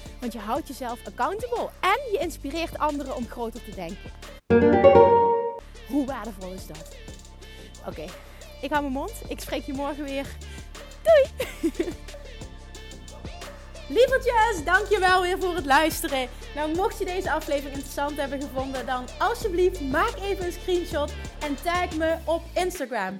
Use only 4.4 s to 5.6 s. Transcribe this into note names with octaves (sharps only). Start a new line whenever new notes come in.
A#3
D4
G4
C#5
A#4